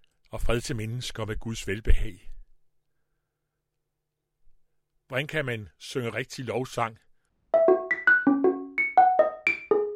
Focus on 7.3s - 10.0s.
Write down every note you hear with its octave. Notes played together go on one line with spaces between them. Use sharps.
E5
F#4
B6
F#6
C#4
F#4
C#7
F#5
D#5
D7
G#4